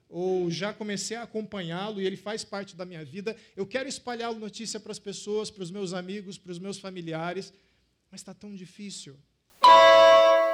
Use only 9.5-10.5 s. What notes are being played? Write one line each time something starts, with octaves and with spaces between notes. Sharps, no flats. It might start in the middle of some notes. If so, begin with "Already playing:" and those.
E4 C#5 B5